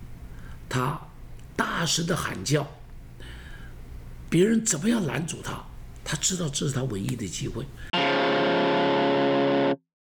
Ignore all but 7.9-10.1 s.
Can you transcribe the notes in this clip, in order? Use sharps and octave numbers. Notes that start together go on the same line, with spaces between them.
C#3 F3